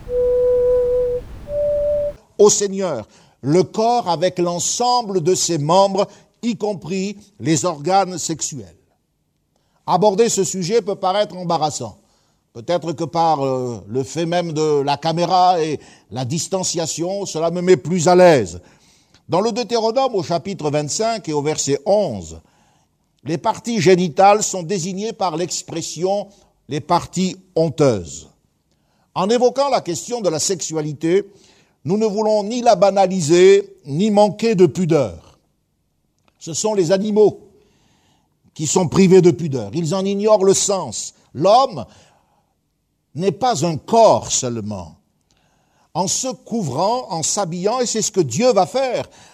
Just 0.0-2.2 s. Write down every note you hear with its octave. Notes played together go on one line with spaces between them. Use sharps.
B4
D5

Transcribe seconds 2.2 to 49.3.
au Seigneur. Le corps avec l'ensemble de ses membres, y compris les organes sexuels. Aborder ce sujet peut paraître embarrassant. Peut-être que par euh, le fait même de la caméra et la distanciation, cela me met plus à l'aise. Dans le Deutéronome au chapitre 25 et au verset 11, les parties génitales sont désignées par l'expression les parties honteuses. En évoquant la question de la sexualité, nous ne voulons ni la banaliser, ni manquer de pudeur. Ce sont les animaux qui sont privés de pudeur. Ils en ignorent le sens. L'homme n'est pas un corps seulement. En se couvrant, en s'habillant, et c'est ce que Dieu va faire